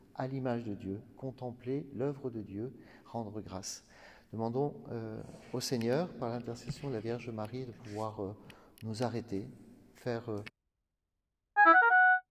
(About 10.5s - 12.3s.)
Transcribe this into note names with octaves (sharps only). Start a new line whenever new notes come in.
G#5
E4
F#5
A#4
F#5